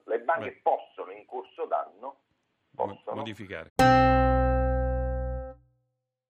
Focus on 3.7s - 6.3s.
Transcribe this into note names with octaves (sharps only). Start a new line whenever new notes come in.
B1 C4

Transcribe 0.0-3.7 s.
Le banche possono in corso d'anno possono modificare.